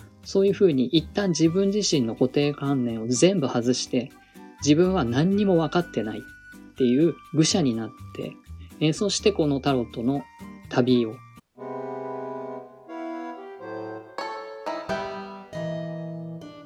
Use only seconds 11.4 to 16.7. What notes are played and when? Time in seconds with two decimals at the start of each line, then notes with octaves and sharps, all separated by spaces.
11.58 C3 G#3 B3
12.89 B3 E4 C#5 F5
13.38 G4
13.60 A2 F#3 C5
14.18 A4 C#5
14.66 D#3 E4
14.89 G3 B3 E5 G5
15.53 A#2 E3 D#5
16.41 D4